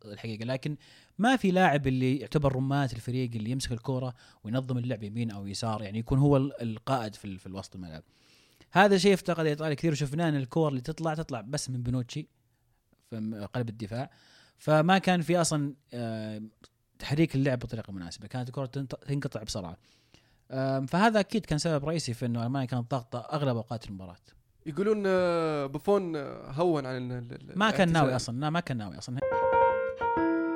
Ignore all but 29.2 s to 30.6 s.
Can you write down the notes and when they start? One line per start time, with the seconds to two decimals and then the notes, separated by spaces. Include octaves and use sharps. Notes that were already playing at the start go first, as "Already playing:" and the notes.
29.22 C5
29.32 A#4
29.42 C5
29.53 A#4
29.61 C5
29.70 A#4
30.01 A#4
30.17 E4